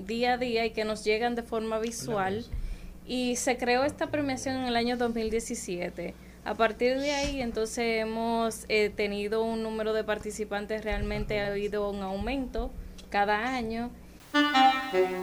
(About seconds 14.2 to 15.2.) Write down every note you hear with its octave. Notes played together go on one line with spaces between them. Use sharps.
D4
C4
F#3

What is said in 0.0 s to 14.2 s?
día a día y que nos llegan de forma visual. Y se creó esta premiación en el año 2017. A partir de ahí, entonces hemos eh, tenido un número de participantes, realmente ha habido un aumento cada año